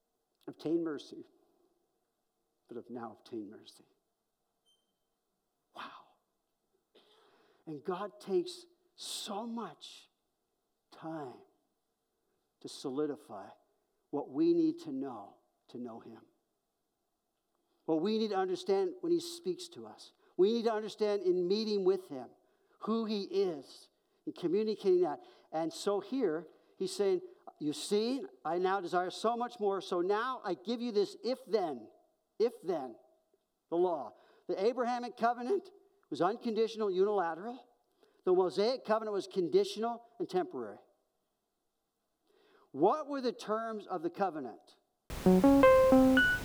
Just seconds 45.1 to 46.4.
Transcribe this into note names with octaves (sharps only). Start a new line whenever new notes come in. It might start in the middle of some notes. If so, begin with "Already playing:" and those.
F#3
C#4
C5
C4
F#6